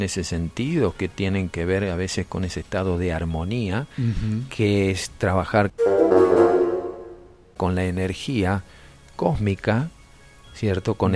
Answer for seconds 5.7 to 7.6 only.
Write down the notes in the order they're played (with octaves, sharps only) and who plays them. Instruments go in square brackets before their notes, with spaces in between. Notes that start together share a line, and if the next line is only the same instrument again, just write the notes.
[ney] A#4
[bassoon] G2
[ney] E4
[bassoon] F#2
[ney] F#4
[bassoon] F2
[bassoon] F#2 [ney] F4